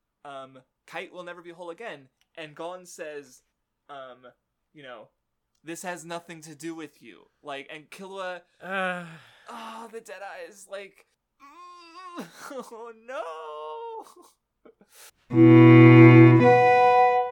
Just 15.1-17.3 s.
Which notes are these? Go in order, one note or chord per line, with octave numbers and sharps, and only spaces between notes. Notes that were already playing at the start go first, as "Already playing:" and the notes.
B2 E4
B4 F#5